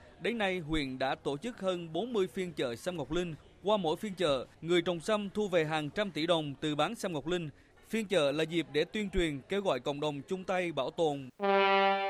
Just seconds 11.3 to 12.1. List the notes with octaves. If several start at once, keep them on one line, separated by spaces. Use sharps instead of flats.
G3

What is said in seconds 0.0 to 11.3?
đến nay huyện đã tổ chức hơn 40 phiên chợ sâm ngọc linh. Qua mỗi phiên chợ, người trồng sâm thu về hàng trăm tỷ đồng từ bán sâm ngọc linh. Phiên chợ là dịp để tuyên truyền, kêu gọi cộng đồng chung tay bảo tồn